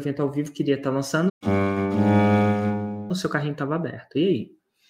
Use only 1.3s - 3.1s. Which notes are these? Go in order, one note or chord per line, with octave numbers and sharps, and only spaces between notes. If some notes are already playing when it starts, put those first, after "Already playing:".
G2
G#2